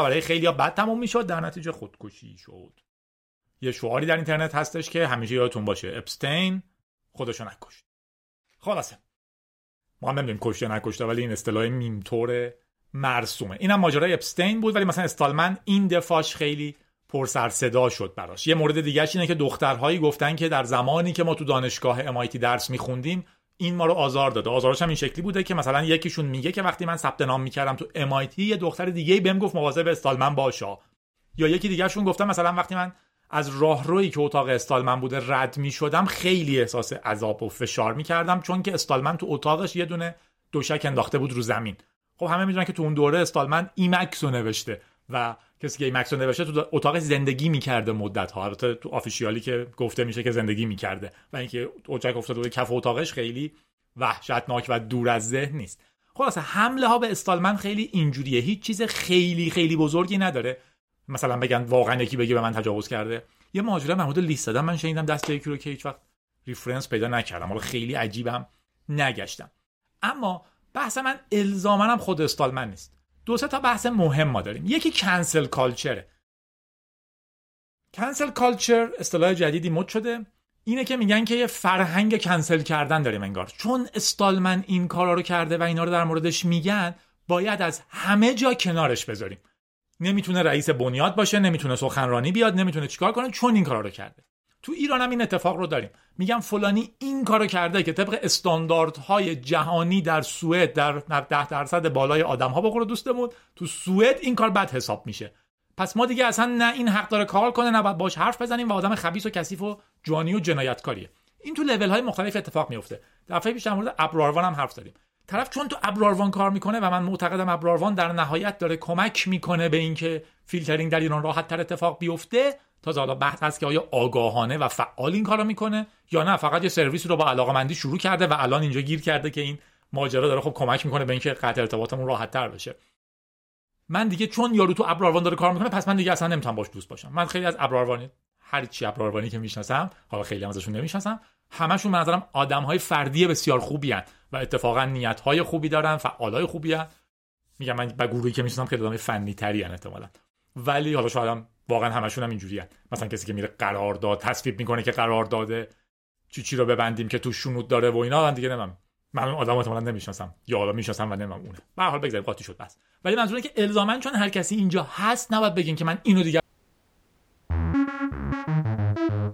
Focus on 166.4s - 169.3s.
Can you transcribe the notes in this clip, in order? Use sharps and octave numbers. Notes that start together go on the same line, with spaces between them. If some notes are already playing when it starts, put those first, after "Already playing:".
E2
C#4
C#4
C#2
C#4
D#3
A2
G#2
E4
G#2